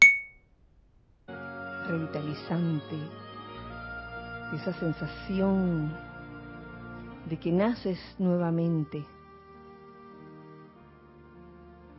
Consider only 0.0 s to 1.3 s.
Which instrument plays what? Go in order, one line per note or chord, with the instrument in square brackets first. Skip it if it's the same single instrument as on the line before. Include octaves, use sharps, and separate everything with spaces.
[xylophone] C#7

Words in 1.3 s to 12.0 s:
revitalizante, de esa sensación de que naces nuevamente.